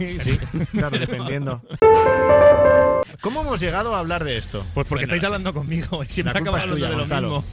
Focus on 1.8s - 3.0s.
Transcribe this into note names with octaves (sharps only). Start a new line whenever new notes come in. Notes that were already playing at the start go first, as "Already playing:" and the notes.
A4
C5
D5
D5
D5
C5